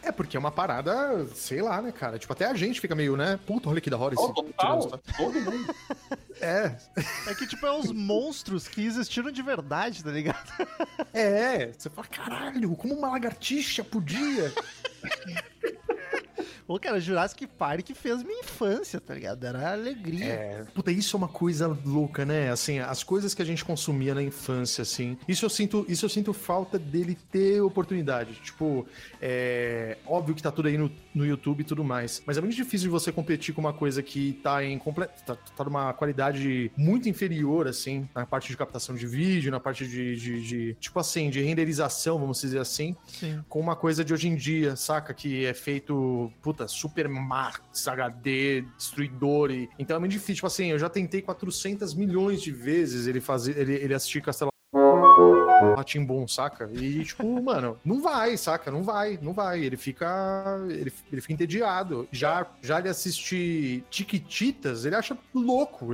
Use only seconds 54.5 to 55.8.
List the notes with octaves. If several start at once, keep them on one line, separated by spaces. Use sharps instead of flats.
C#3
F3
C#6
F2
B4
F#5
G#2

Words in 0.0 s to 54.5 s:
É porque é uma parada, sei lá, né, cara? Tipo, até a gente fica meio, né? Puta, olha que da hora esse Oh, total, todo mundo. É, É que, tipo, é os monstros que existiram de verdade, tá ligado? é. Você fala, caralho, como uma lagartixa podia? Ô, cara, Jurassic Park fez minha infância, tá ligado? Era alegria. É, puta, isso é uma coisa louca, né? Assim, as coisas que a gente consumia na infância, assim. Isso eu sinto, isso eu sinto falta dele ter oportunidade. Tipo, é óbvio que tá tudo aí no, no YouTube e tudo mais, mas é muito difícil de você competir com uma coisa que tá em completa, tá, tá numa qualidade muito inferior, assim, na parte de captação de vídeo, na parte de, de, de tipo assim, de renderização, vamos dizer assim Sim. com uma coisa de hoje em dia, saca? Que é feito, puta, super max, HD, destruidor. E... Então é muito difícil. Tipo assim, eu já tentei 400 milhões de vezes ele fazer, ele, ele assistir Castelo